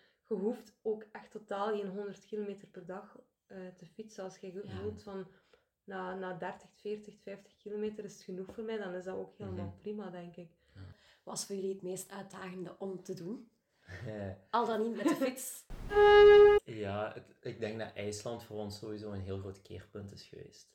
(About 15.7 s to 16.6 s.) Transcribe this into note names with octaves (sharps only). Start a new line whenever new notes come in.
G#4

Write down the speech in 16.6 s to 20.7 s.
ja, het- ik denk dat IJsland voor ons sowieso een heel groot keerpunt is geweest